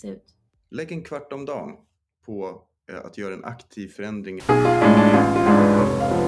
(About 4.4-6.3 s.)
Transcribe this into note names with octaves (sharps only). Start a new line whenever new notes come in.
B1 G#4
F4
A2 G#3 D4
D4
A1 F4
F4
G#2 G#3 D4
B4
B4
F1 C#5
F5
F3 B3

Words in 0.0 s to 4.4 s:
sig ut. Lägg en kvart om dagen på eh, att göra en aktiv förändring